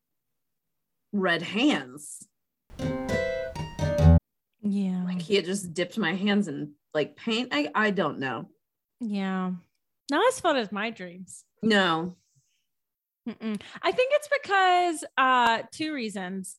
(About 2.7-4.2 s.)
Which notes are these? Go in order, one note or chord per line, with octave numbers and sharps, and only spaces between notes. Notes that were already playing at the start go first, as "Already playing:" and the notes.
C3 C4
B4 C5 E5
A#5
D4 D#4
E2